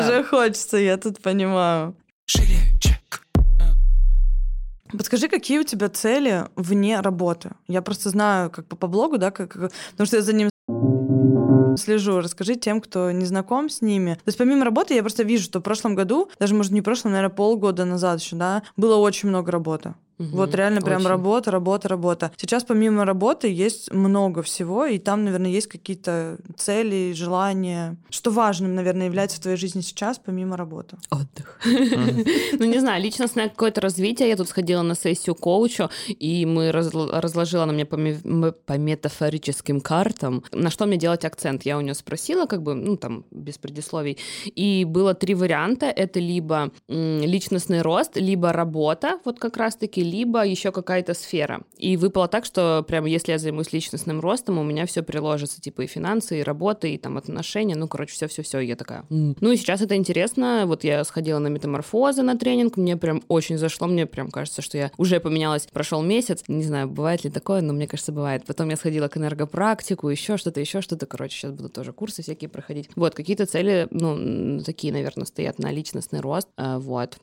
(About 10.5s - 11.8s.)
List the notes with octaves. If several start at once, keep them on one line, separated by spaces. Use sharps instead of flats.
A#2
C3
C3
C3
A#2
C3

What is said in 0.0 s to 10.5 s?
уже хочется, я тут понимаю. шире. Подскажи, какие у тебя цели вне работы? Я просто знаю, как по, по блогу, да, как, как- потому что я за ним